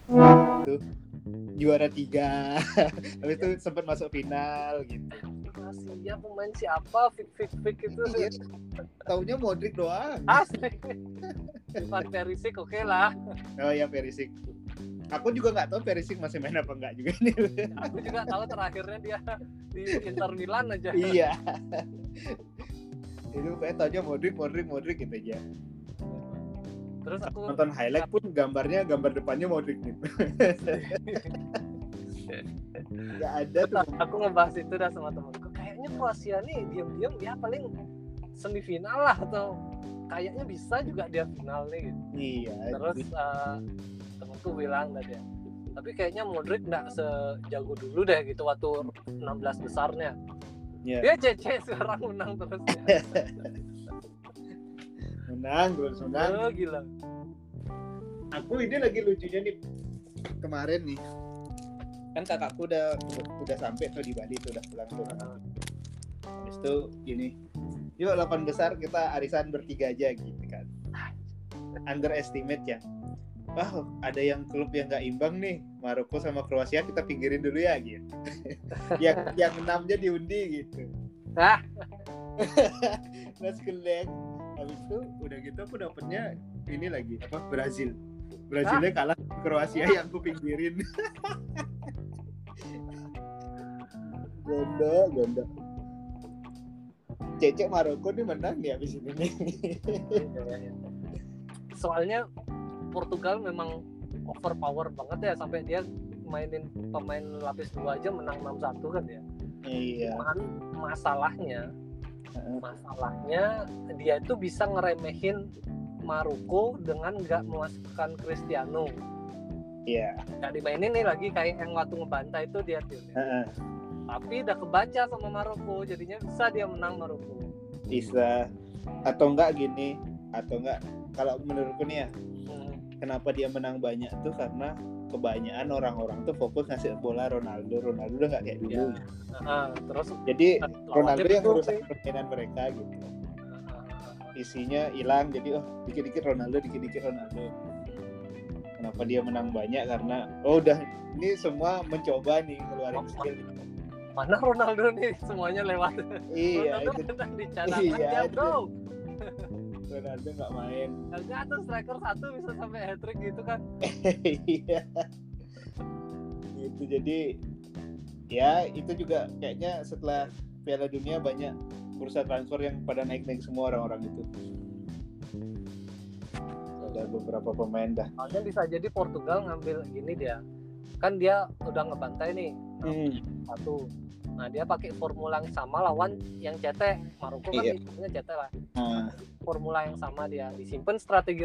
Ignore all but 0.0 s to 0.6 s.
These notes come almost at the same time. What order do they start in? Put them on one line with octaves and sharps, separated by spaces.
B3 D#3 E4